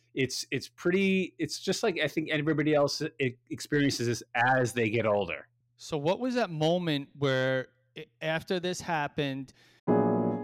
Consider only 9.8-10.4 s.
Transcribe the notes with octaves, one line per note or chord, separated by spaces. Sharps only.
A#1 A#2 F#3 B3 G#4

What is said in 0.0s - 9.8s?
it's it's pretty. It's just like I think everybody else eh, experiences this as they get older. So, what was that moment where after this happened,